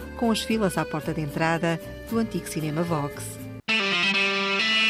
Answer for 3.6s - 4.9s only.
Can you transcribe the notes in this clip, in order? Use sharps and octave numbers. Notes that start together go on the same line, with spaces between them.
A3
G3
F3
G3
G3
A3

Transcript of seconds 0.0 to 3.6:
com as filas à porta de entrada do antigo cinema Vox.